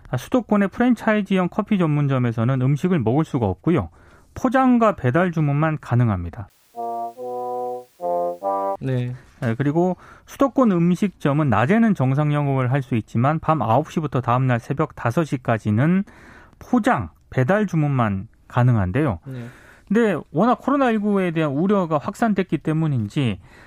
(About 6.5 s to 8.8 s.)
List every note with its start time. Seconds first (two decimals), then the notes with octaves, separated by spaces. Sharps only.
6.77 A#2 A#3
7.19 B2 B3
8.01 F2 F3
8.42 G2 G3